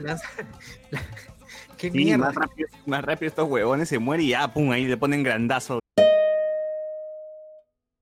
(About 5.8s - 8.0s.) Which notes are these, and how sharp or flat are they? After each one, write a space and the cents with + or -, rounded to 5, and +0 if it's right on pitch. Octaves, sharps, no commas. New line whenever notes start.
D#5 -5